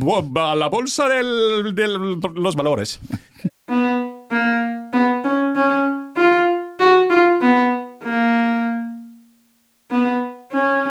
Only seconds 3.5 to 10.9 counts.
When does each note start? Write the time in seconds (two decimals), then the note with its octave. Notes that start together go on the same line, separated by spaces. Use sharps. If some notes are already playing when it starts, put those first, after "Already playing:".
3.69 B3
4.31 A#3
4.93 B3
5.24 C#4
5.56 C#4
6.17 F4
6.80 F#4
7.10 F4
7.41 B3
8.03 A#3
9.91 B3
10.52 C#4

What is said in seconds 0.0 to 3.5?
a la bolsa del, del los valores.